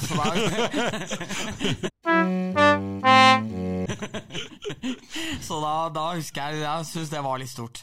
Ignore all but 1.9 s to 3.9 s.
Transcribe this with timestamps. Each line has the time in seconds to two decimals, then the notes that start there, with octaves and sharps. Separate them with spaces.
2.07 F#3 E4
2.56 G2 D4
3.04 A2 C4
3.53 F#2